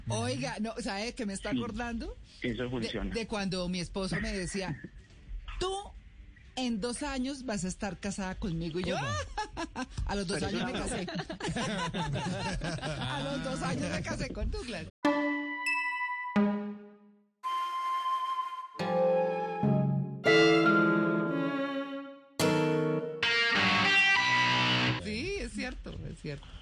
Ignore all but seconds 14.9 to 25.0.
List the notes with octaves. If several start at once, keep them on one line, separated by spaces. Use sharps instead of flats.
D4 B5
E7
G#3
C6
F3 G3 A4 G#5
C#3 F#3 G#3
D3 E3 A4 E5 F5 B6
F3 G#3 F6
C#4
D#3 F#3 B3 C#4 A4 A#4
A#3
G2 F#3
G4
B1 B5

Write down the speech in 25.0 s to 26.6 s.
Sí, es cierto, es cierto.